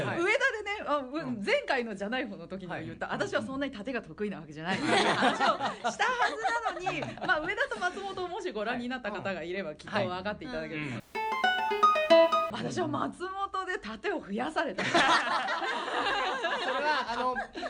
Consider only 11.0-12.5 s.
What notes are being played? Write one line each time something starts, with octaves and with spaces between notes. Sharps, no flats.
A4
C6
F#5
A5
G#4
D#6
D#5
E4
D#6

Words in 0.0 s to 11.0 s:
ねあう前回のじゃない方の時にも言った、私はそんなに盾が得意なわけじゃないっていう話をしたはずなのに、まあ、上田と松本をもしご覧になった方がいればきっと分かっていただける、うん。